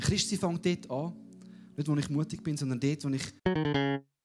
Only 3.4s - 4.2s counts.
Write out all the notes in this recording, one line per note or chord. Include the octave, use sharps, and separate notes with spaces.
F#3
D#3
D3
C#3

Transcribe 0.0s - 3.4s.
Christi fängt dort an, nicht wo ich mutig bin, sondern dort, wo ich